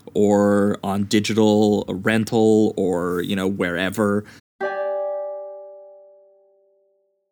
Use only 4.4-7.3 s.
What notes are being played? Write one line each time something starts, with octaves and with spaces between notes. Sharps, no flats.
G4 D5 G#5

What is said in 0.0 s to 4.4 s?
or on digital rental or you know wherever